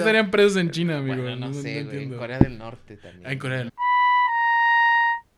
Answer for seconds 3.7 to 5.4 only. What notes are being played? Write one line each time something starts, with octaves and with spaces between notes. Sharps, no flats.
B5
A#5